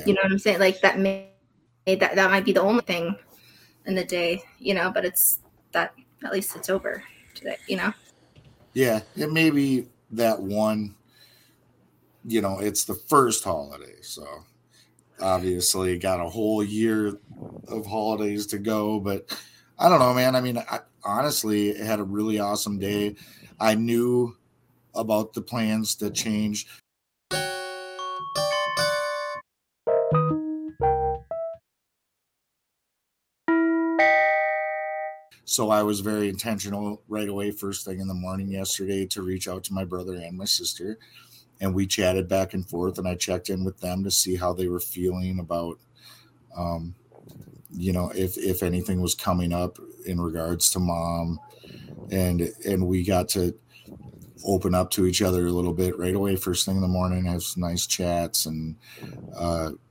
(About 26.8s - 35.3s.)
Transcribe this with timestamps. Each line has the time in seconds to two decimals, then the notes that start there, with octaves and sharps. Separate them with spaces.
27.31 F#4 C#5 G5
27.99 C#6
28.36 D5 G5
28.51 C6 A6 C#7
28.77 D5 F#5 D6
29.87 A#4 C5 D#5 E5
30.12 D#3 B4 D#6
30.31 D#4
30.80 C2 A#4 G5
31.31 E5
33.48 E4
33.99 D#5 G5 B6 C#7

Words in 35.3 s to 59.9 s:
So I was very intentional right away, first thing in the morning yesterday, to reach out to my brother and my sister. And we chatted back and forth, and I checked in with them to see how they were feeling about, um, you know, if if anything was coming up in regards to mom, and and we got to open up to each other a little bit right away, first thing in the morning, have some nice chats, and uh,